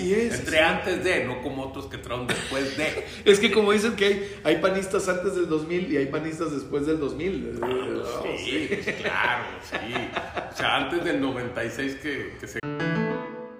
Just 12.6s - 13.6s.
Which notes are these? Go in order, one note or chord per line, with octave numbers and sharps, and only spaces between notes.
D3
E3
A3
B3